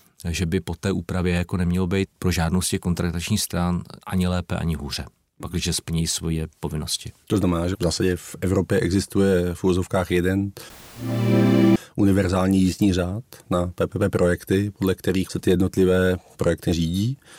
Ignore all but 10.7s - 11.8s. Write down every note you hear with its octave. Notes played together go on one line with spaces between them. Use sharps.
A#2 G3 C4 E4 D5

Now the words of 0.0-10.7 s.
že by po té úpravě jako nemělo být pro žádnou z těch kontraktačních stran ani lépe, ani hůře pak, když splní svoje povinnosti. To znamená, že v zásadě v Evropě existuje v úzovkách jeden